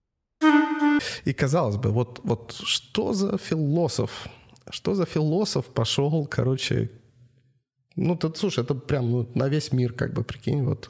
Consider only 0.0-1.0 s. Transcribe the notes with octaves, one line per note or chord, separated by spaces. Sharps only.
D#4
D4
D4